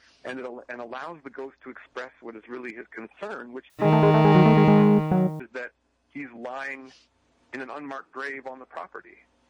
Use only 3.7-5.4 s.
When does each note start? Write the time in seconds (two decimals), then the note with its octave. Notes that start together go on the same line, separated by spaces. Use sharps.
3.81 D#3 G#3
3.93 A3
4.03 G#3
4.14 A3
4.25 G#3
4.35 F#3
4.46 A3
4.57 G#3
4.68 G#3
5.11 F#3